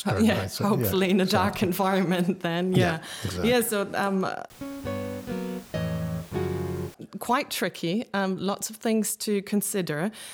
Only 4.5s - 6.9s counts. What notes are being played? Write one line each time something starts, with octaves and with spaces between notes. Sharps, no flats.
C#4
G2 B3 C#5
F#3 A#3 B3
F2 A2 E3 C#5 D#5
F#2 C#3 F3 G#3 F#4